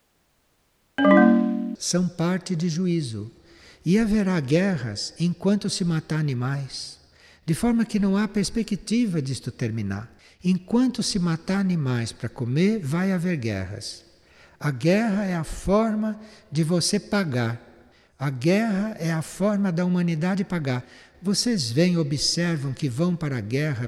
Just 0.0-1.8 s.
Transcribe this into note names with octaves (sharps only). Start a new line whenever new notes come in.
C#4
G3
E4
A#3